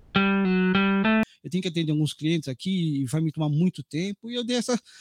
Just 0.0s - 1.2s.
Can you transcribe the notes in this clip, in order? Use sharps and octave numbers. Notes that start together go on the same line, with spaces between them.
G3
F#3
G3
A3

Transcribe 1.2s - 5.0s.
eu tenho que atender alguns clientes aqui e vai me tomar muito tempo e eu dei essa